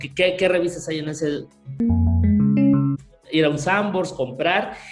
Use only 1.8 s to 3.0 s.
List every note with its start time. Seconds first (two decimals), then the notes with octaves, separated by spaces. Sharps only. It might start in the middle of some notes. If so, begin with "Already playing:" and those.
Already playing: A#3
1.89 F2
2.07 F2
2.24 G#3
2.40 C#3
2.57 C#4
2.73 C#3